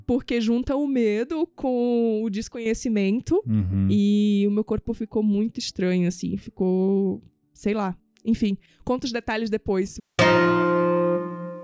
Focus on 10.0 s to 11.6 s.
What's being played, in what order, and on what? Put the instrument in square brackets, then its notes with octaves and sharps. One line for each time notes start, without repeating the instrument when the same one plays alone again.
[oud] F3 D#4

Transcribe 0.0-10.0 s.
Porque junta o medo com o desconhecimento Uhum. e o meu corpo ficou muito estranho, assim. Ficou, sei lá. Enfim, conta os detalhes depois.